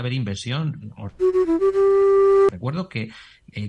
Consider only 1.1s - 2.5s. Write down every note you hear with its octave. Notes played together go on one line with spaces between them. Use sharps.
F#4
F#4
E4
G4
G4